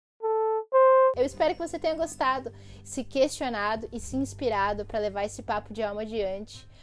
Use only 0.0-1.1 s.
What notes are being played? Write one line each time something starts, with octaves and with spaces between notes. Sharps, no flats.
A4
C5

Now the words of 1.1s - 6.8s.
Eu espero que você tenha gostado, se questionado e se inspirado para levar esse papo de alma adiante.